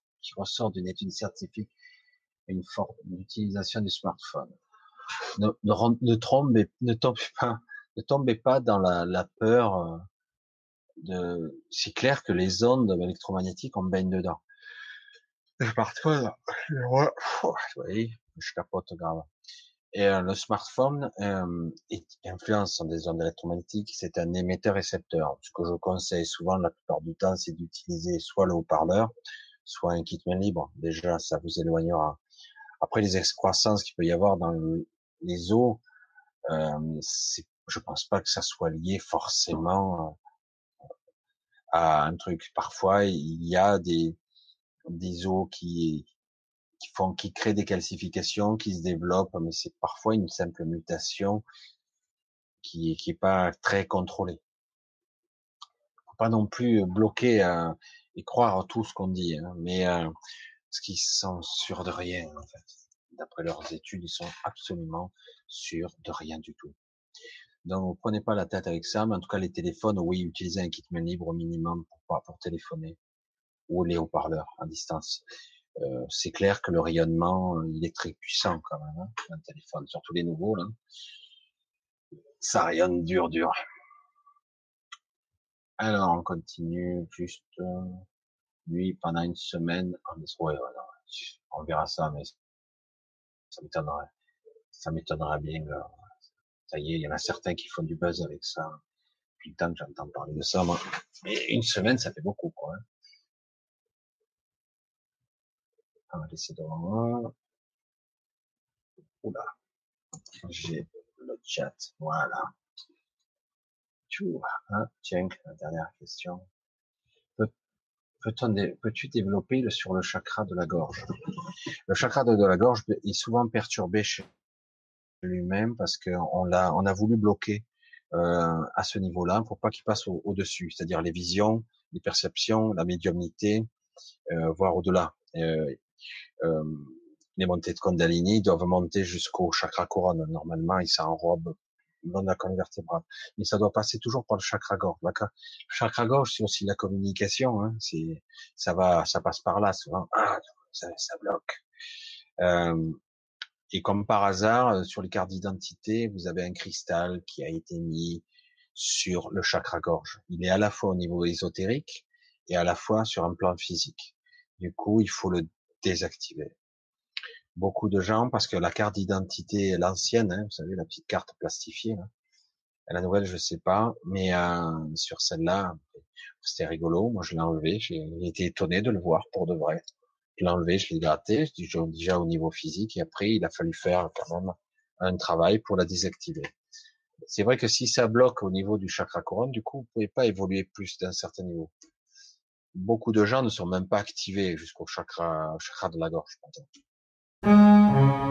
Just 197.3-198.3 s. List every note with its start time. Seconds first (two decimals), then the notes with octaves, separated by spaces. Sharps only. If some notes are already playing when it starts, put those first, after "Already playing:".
197.44 G#3
197.92 C#3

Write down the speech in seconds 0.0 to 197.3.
qui ressort d'une étude scientifique une forme d'utilisation du smartphone. Ne, ne, ne, tombez, ne tombez pas, ne tombez pas dans la, la peur euh, de. C'est clair que les ondes électromagnétiques, on baigne dedans. Le smartphone, oui, je capote grave. Et euh, le smartphone euh, influence sur des ondes électromagnétiques. C'est un émetteur-récepteur. Ce que je conseille souvent, la plupart du temps, c'est d'utiliser soit le haut-parleur, soit un kit main libre. Déjà, ça vous éloignera. Après, les excroissances qu'il peut y avoir dans les eaux, euh, je pense pas que ça soit lié forcément euh, à un truc. Parfois, il y a des des eaux qui qui font, qui créent des calcifications, qui se développent, mais c'est parfois une simple mutation qui qui est pas très contrôlée. Faut pas non plus bloquer euh, et croire tout ce qu'on dit, hein, mais euh, ce qu'ils sont sûrs de rien en fait. D'après leurs études, ils sont absolument sûrs de rien du tout. Donc, prenez pas la tête avec ça, mais en tout cas, les téléphones, oui, utilisez un kit main libre au minimum pour, pour téléphoner ou les haut-parleurs à distance. Euh, c'est clair que le rayonnement, il est très puissant quand même, hein, un téléphone, surtout les nouveaux là. Ça rayonne dur, dur. Alors, on continue juste lui pendant une semaine. Ouais, on verra ça, mais ça m'étonnerait. Ça m'étonnerait bien. Ça y est, il y en a certains qui font du buzz avec ça. Depuis le temps que j'entends parler de ça, moi. Mais une semaine, ça fait beaucoup, quoi. Hein. On va laisser devant moi. Oula. J'ai le chat. Voilà. Hein, tiens, la dernière question. Peux-tu développer sur le chakra de la gorge? Le chakra de, la gorge est souvent perturbé chez lui-même parce qu'on l'a, on a voulu bloquer euh, à ce niveau-là pour pas qu'il passe au-dessus, c'est-à-dire les visions, les perceptions, la médiumnité, euh, voire au-delà. Euh, euh, les montées de Kundalini doivent monter jusqu'au chakra couronne. Normalement, ils s'enrobent dans la colonne vertébrale. Mais ça doit passer toujours par le chakra gorge. Le chakra gorge, c'est aussi la communication. Hein. C'est, ça va, ça passe par là souvent. Ah, ça, ça bloque. Euh, et comme par hasard, euh, sur les cartes d'identité, vous avez un cristal qui a été mis sur le chakra gorge. Il est à la fois au niveau ésotérique et à la fois sur un plan physique. Du coup, il faut le désactiver. Beaucoup de gens, parce que la carte d'identité, l'ancienne, hein, vous savez, la petite carte plastifiée, là, la nouvelle, je sais pas, mais euh, sur celle-là, c'était rigolo. Moi, je l'ai enlevé. J'ai été étonné de le voir pour de vrai. Je l'ai enlevé, je l'ai gratté, déjà au niveau physique, et après, il a fallu faire quand même un travail pour la désactiver. C'est vrai que si ça bloque au niveau du chakra couronne, du coup, vous pouvez pas évoluer plus d'un certain niveau. Beaucoup de gens ne sont même pas activés jusqu'au chakra, chakra de la gorge.